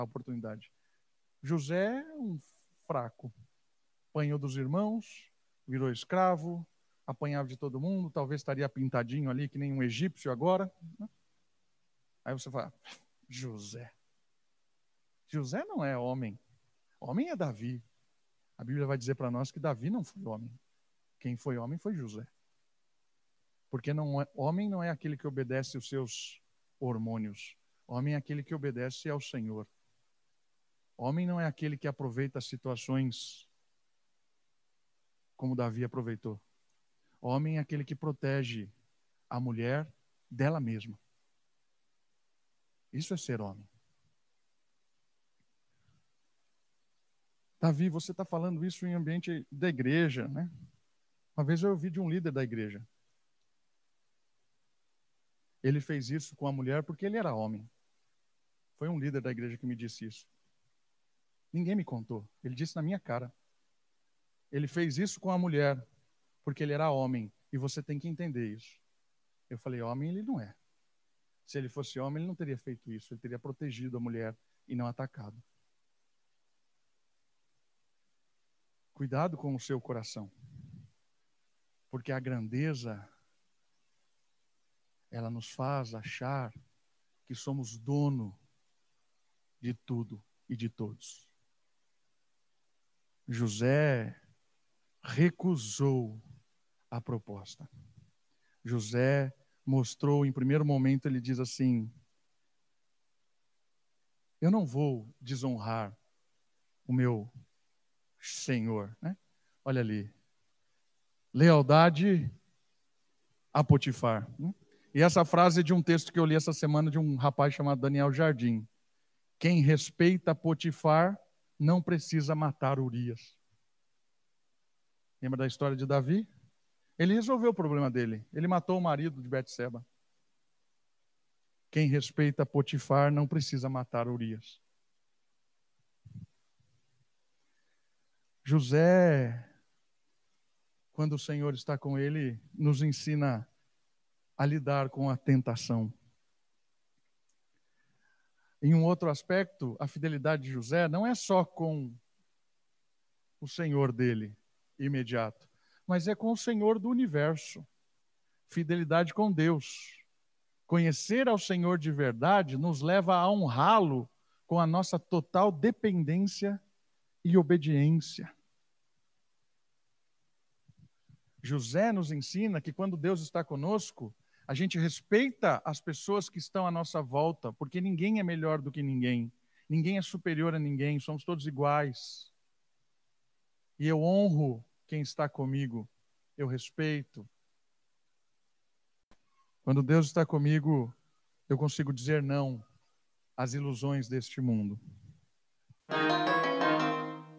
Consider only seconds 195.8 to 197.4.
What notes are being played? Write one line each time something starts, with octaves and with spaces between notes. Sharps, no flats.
D#3 D#4 G#4
F4
E3 E4 C#5
C#4
D#3 D#4 F4
C4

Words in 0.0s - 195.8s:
oportunidade. José, um fraco, apanhou dos irmãos, virou escravo, apanhava de todo mundo, talvez estaria pintadinho ali que nem um egípcio agora. Né? Aí você fala, José. José não é homem. Homem é Davi. A Bíblia vai dizer para nós que Davi não foi homem. Quem foi homem foi José. Porque não é, homem não é aquele que obedece os seus hormônios. Homem é aquele que obedece ao Senhor. Homem não é aquele que aproveita situações como Davi aproveitou. Homem é aquele que protege a mulher dela mesma. Isso é ser homem. Davi, você está falando isso em ambiente da igreja, né? Uma vez eu ouvi de um líder da igreja. Ele fez isso com a mulher porque ele era homem. Foi um líder da igreja que me disse isso. Ninguém me contou. Ele disse na minha cara. Ele fez isso com a mulher porque ele era homem. E você tem que entender isso. Eu falei: homem ele não é. Se ele fosse homem, ele não teria feito isso. Ele teria protegido a mulher e não atacado. Cuidado com o seu coração. Porque a grandeza ela nos faz achar que somos dono de tudo e de todos. José recusou a proposta. José mostrou, em primeiro momento, ele diz assim: Eu não vou desonrar o meu Senhor. Né? Olha ali. Lealdade a Potifar. Né? E essa frase é de um texto que eu li essa semana de um rapaz chamado Daniel Jardim. Quem respeita Potifar não precisa matar Urias. Lembra da história de Davi? Ele resolveu o problema dele. Ele matou o marido de Betseba. Quem respeita Potifar não precisa matar Urias. José, quando o Senhor está com ele, nos ensina a lidar com a tentação. Em um outro aspecto, a fidelidade de José não é só com o Senhor dele, imediato, mas é com o Senhor do universo. Fidelidade com Deus. Conhecer ao Senhor de verdade nos leva a honrá-lo com a nossa total dependência e obediência. José nos ensina que quando Deus está conosco, a gente respeita as pessoas que estão à nossa volta, porque ninguém é melhor do que ninguém. Ninguém é superior a ninguém, somos todos iguais. E eu honro quem está comigo, eu respeito. Quando Deus está comigo, eu consigo dizer não às ilusões deste mundo.